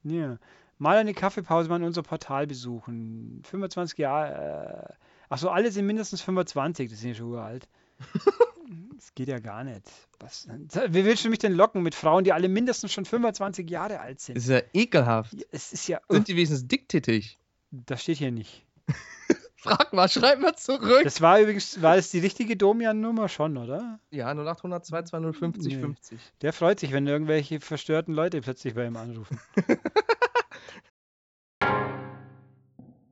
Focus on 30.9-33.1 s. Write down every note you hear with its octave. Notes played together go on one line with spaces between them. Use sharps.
G#2 C3 G3 A#3 C4 C#4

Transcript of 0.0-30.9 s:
Ja. Mal eine Kaffeepause mal in unser Portal besuchen. 25 Jahre. Äh, Achso, alle sind mindestens 25, das sind ja schon uralt. Das geht ja gar nicht. Was, wie willst du mich denn locken mit Frauen, die alle mindestens schon 25 Jahre alt sind? Ist ja ekelhaft. Es ist ja. Sind die wenigstens dicktittig? Das steht hier nicht. Frag mal, schreib mal zurück. Das war übrigens, war das die richtige Domian-Nummer schon, oder? ja, 0800 220 Nee. 50. Der freut sich, wenn irgendwelche verstörten Leute plötzlich bei ihm anrufen.